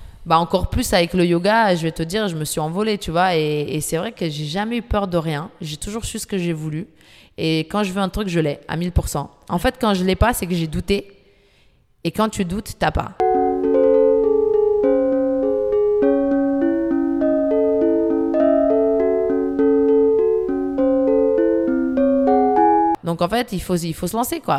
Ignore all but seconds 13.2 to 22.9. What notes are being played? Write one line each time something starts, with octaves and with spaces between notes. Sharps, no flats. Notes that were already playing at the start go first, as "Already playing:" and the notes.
Already playing: F#4 A4 F#5
C#4
C#4 A4
C5
A4
A4
G#4
G#4
C#4 C5
C#4
G#4
G#4
C#4 C#5
C#4
E4
C#4
C#4 D#5
A4
E4
C#4
D#5
C#4 E5
A4
F#4
C#4
C#4 A4
A4
F#4
C#4
C#4 C5
A4
E4
C4
C4 C#5
G#4 F#5
E4 G#5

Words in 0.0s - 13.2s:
bah encore plus avec le yoga, je vais te dire, je me suis envolée, tu vois. Et, et c'est vrai que j'ai jamais eu peur de rien. J'ai toujours su ce que j'ai voulu. Et quand je veux un truc, je l'ai à 1000%. En fait, quand je l'ai pas, c'est que j'ai douté. Et quand tu doutes, t'as pas.